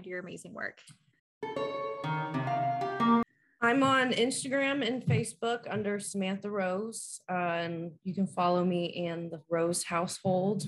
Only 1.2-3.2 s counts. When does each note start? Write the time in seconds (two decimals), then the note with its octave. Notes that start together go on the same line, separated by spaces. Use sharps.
1.43 A4
1.56 C#5
2.04 D#3
2.34 C3
2.47 F5
2.81 G4
3.00 A#3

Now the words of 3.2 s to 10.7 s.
I'm on Instagram and Facebook under Simantha Rose. Uh, and you can follow me and the Rose household